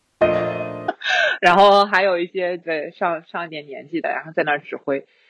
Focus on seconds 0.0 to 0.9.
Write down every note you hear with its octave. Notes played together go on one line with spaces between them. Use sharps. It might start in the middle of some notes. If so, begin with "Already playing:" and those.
A#2 F3 A3 D4 F4 D#5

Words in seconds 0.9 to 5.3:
然后还有一些对上上一点年纪的，然后在那儿指挥。